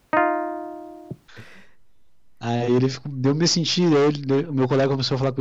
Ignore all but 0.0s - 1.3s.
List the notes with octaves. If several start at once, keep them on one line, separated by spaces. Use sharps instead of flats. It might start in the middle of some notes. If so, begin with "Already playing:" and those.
D#4 F4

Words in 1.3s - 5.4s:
Aí ele ficou, deu me sentir, aí ele- o meu colega começou a falar com